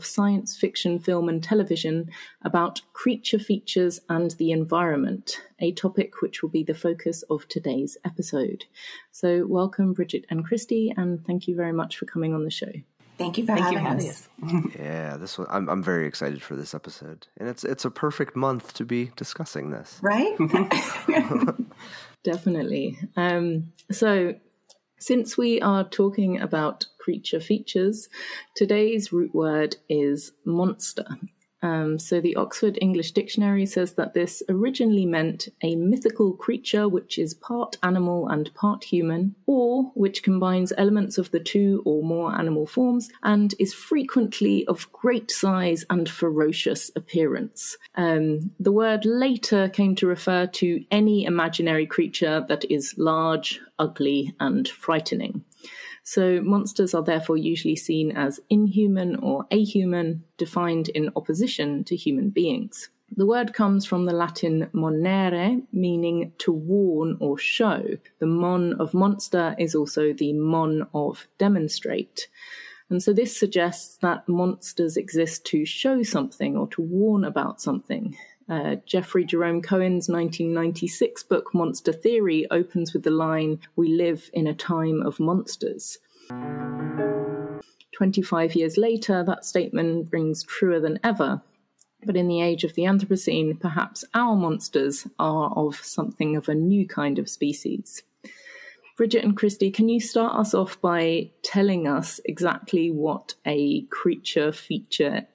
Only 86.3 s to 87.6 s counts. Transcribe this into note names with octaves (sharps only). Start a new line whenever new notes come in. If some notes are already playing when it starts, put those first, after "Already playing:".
Already playing: B2
D3
B2
D#3
D#3 D4 G#4 D#5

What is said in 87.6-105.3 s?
25 years later, that statement rings truer than ever. But in the age of the Anthropocene, perhaps our monsters are of something of a new kind of species. Bridget and Christy, can you start us off by telling us exactly what a creature feature